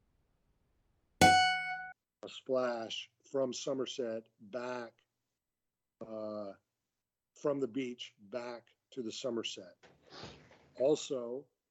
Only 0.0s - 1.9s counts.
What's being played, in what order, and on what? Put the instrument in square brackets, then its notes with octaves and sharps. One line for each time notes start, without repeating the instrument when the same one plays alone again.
[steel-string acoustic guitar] F#5